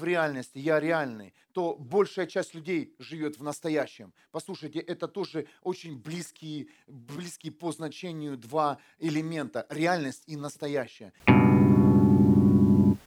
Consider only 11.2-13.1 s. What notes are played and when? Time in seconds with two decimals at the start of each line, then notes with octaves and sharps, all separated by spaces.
11.28 C#2 G2 B2